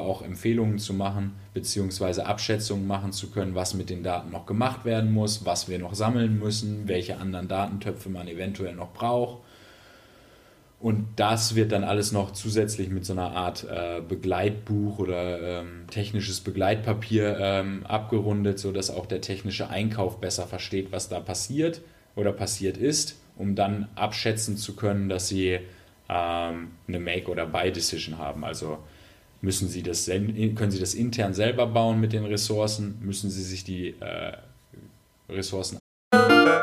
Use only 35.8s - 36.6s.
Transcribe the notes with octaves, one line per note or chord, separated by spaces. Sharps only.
A2 B3 A#4 D#6
D4 F4 D6 F6
E3 D5 F5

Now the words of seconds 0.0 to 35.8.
auch Empfehlungen zu machen, beziehungsweise Abschätzungen machen zu können, was mit den Daten noch gemacht werden muss, was wir noch sammeln müssen, welche anderen Datentöpfe man eventuell noch braucht Und das wird dann alles noch zusätzlich mit so einer Art äh, Begleitbuch oder ähm, technisches Begleitpapier ähm, abgerundet, sodass auch der technische Einkauf besser versteht, was da passiert oder passiert ist, um dann abschätzen zu können, dass sie ähm, eine Make- oder Buy-Decision haben. Also müssen sie das, können sie das intern selber bauen mit den Ressourcen, müssen sie sich die äh, Ressourcen